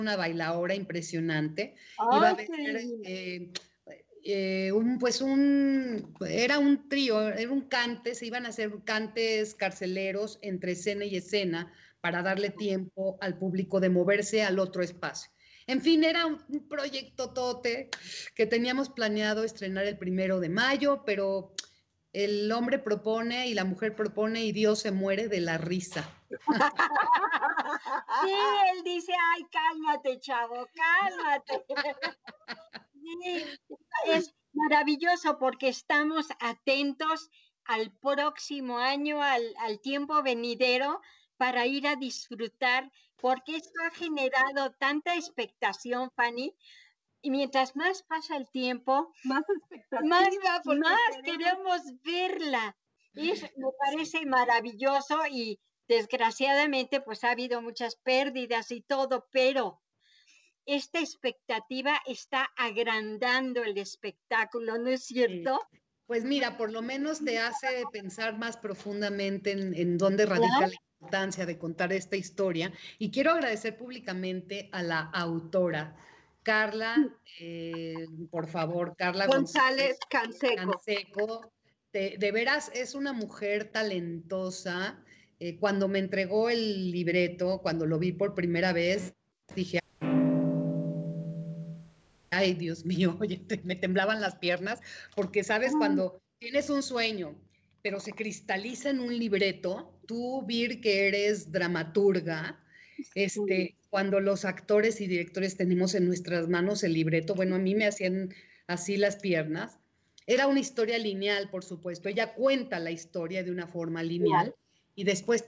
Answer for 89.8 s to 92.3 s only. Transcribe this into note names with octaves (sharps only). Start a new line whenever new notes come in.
D#3 E3 G#3 C4 D4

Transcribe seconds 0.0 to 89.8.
una bailadora impresionante. y va a ver eh, un, pues un, era un trío, era un cante, se iban a hacer cantes carceleros entre escena y escena para darle tiempo al público de moverse al otro espacio. En fin, era un, proyecto tote que teníamos planeado estrenar el primero de mayo, pero el hombre propone y la mujer propone y Dios se muere de la risa. Sí, él dice, ay, cálmate, chavo, cálmate. es maravilloso porque estamos atentos al próximo año, al, al tiempo venidero, para ir a disfrutar, porque esto ha generado tanta expectación, Fanny, y mientras más pasa el tiempo, más más, más queremos verla. Es, me parece maravilloso y desgraciadamente pues ha habido muchas pérdidas y todo, pero esta expectativa está agrandando el espectáculo, ¿no es cierto? Pues mira, por lo menos te hace pensar más profundamente en, dónde radica la importancia de contar esta historia. Y quiero agradecer públicamente a la autora, Carla, eh, por favor, Carla González, Canseco. De, veras, es una mujer talentosa. Eh, cuando me entregó el libreto, cuando lo vi por primera vez, dije,